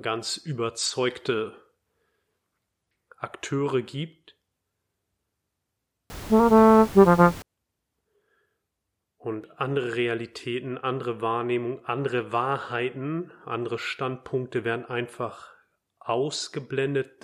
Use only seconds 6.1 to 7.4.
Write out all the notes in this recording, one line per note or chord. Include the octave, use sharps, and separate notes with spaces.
A3
A#3
A3
G3
F3
F3